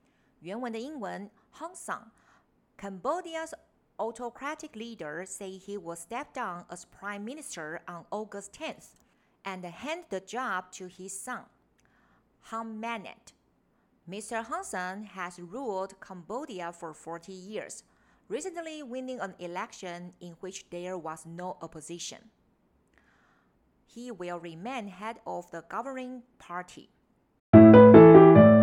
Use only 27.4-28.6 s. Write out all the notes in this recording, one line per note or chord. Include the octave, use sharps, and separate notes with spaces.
A2 E4
B4
E3 A4
G4
A2 D5